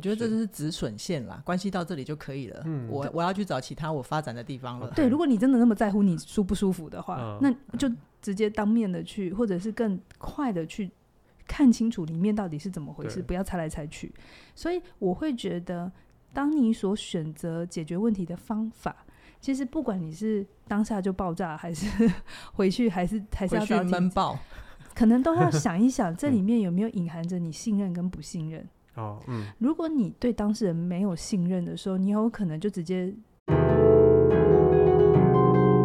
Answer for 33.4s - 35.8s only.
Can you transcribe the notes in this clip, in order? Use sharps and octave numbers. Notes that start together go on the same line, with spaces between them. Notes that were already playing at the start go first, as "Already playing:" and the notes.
E2 C3 D#3 F#4
A3 A4
C2 C3 E3 C4 G#4 G#5
F#4 F#5
G#4 G#5
F#4 F#5
F#4 F#5
C3 D#3 F#3 C4
C5 C6
C5 C6